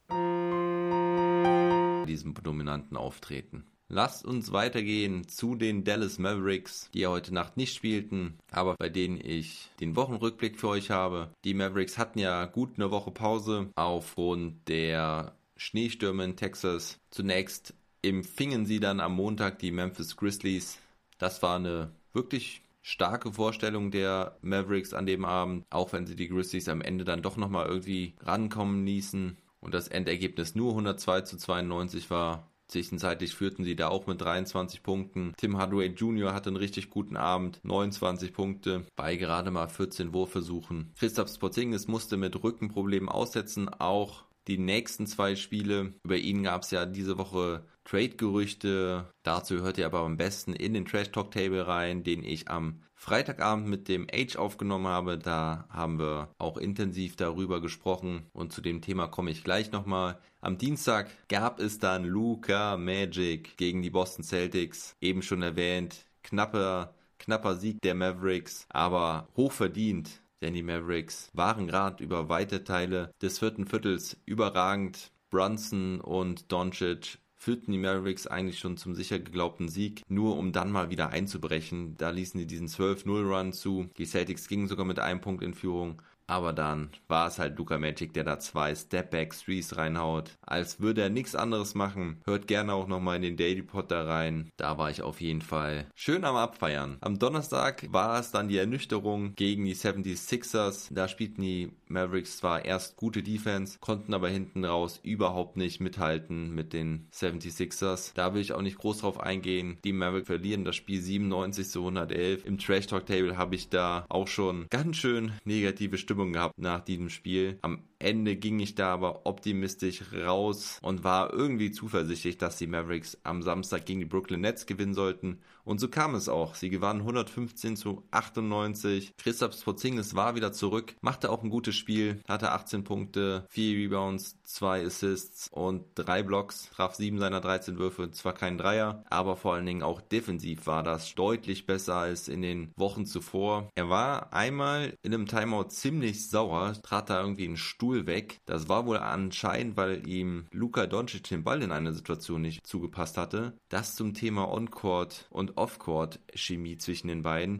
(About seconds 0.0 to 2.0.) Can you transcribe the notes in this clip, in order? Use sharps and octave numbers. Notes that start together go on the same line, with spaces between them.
F3 A#5
C6
A#5
A#5
G5
A#5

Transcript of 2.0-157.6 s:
diesem dominanten Auftreten. Lasst uns weitergehen zu den Dallas Mavericks, die ja heute Nacht nicht spielten, aber bei denen ich den Wochenrückblick für euch habe. Die Mavericks hatten ja gut eine Woche Pause aufgrund der Schneestürme in Texas. Zunächst empfingen sie dann am Montag die Memphis Grizzlies. Das war eine wirklich starke Vorstellung der Mavericks an dem Abend, auch wenn sie die Grizzlies am Ende dann doch nochmal irgendwie rankommen ließen und das Endergebnis nur 102 zu 92 war. Zwischenzeitlich führten sie da auch mit 23 Punkten. Tim Hardaway Jr. hatte einen richtig guten Abend, 29 Punkte bei gerade mal 14 Wurfversuchen. Christoph Sporzingis musste mit Rückenproblemen aussetzen, auch die nächsten zwei Spiele. Über ihn gab es ja diese Woche Trade-Gerüchte. Dazu hört ihr aber am besten in den Trash Talk Table rein, den ich am Freitagabend mit dem Age aufgenommen habe. Da haben wir auch intensiv darüber gesprochen und zu dem Thema komme ich gleich nochmal. Am Dienstag gab es dann Luca Magic gegen die Boston Celtics. Eben schon erwähnt, knapper, knapper Sieg der Mavericks, aber hochverdient denn die Mavericks waren gerade über weite Teile des vierten Viertels überragend. Brunson und Doncic führten die Mavericks eigentlich schon zum sicher geglaubten Sieg, nur um dann mal wieder einzubrechen. Da ließen sie diesen 12-0-Run zu. Die Celtics gingen sogar mit einem Punkt in Führung aber dann war es halt Luca Magic, der da zwei Stepback Threes reinhaut. Als würde er nichts anderes machen. Hört gerne auch nochmal in den Daily Pod da rein. Da war ich auf jeden Fall schön am Abfeiern. Am Donnerstag war es dann die Ernüchterung gegen die 76ers. Da spielten die Mavericks zwar erst gute Defense, konnten aber hinten raus überhaupt nicht mithalten mit den 76ers. Da will ich auch nicht groß drauf eingehen. Die Mavericks verlieren das Spiel 97 zu 111. Im Trash Talk Table habe ich da auch schon ganz schön negative Stimmung Stimmung gehabt nach diesem Spiel. Am Ende ging ich da aber optimistisch raus und war irgendwie zuversichtlich, dass die Mavericks am Samstag gegen die Brooklyn Nets gewinnen sollten. Und so kam es auch. Sie gewannen 115 zu 98. Christoph Porzingis war wieder zurück, machte auch ein gutes Spiel, hatte 18 Punkte, 4 Rebounds, 2 Assists und 3 Blocks, traf 7 seiner 13 Würfe, zwar kein Dreier, aber vor allen Dingen auch defensiv war das deutlich besser als in den Wochen zuvor. Er war einmal in einem Timeout ziemlich sauer, trat da irgendwie einen Stuhl Stuhl weg. Das war wohl anscheinend, weil ihm Luka Doncic den Ball in einer Situation nicht zugepasst hatte. Das zum Thema On-Court und Off-Court Chemie zwischen den beiden.